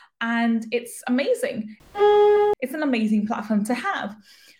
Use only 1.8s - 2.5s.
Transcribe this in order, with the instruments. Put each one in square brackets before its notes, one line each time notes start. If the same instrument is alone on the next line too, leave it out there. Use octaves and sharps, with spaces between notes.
[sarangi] G#4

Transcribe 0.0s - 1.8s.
And it's amazing.